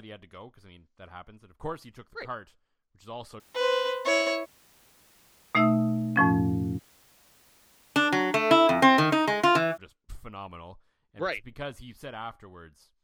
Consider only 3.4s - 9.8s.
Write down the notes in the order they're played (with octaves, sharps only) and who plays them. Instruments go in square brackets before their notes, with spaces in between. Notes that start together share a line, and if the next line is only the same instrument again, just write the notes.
[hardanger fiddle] B4 C5
E4 C#5
[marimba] B2 A3 D#4 E5 E6
F2 A2 F3 C#4
[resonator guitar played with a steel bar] D4
F#3
A3
E4
F2
C4
D#3
D#4
G#3
F4
E3